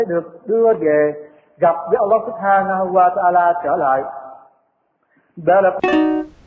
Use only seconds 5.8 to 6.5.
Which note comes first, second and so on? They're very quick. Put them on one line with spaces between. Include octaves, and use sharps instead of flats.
F#4 D5 D#4